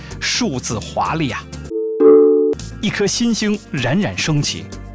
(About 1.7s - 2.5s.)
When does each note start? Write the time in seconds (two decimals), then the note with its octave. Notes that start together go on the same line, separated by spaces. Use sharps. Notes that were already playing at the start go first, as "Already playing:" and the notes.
Already playing: E4 A4
2.00 D4 F#4 A4